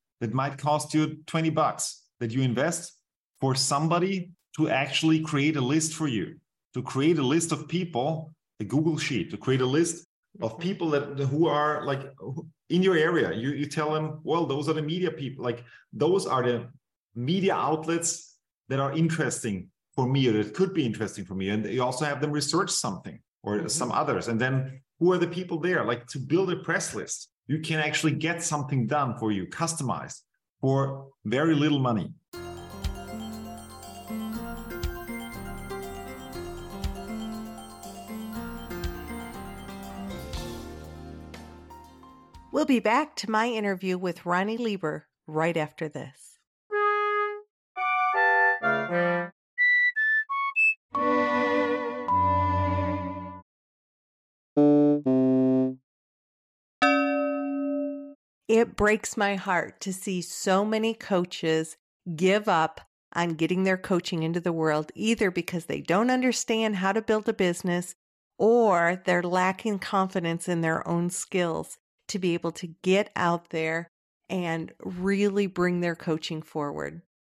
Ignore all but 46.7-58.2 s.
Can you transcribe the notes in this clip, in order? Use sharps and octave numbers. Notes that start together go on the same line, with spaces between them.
G#4
F#5 D6
G4 B4 F5 A5
C#2 C#3 A3 D5 F5
F3 G3
B6
A6
C#6
E7
B3 D4 B4 C#6
F#2 D4 B5
D3
C3
C#4 D5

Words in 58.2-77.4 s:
It breaks my heart to see so many coaches give up on getting their coaching into the world, either because they don't understand how to build a business or they're lacking confidence in their own skills to be able to get out there and really bring their coaching forward.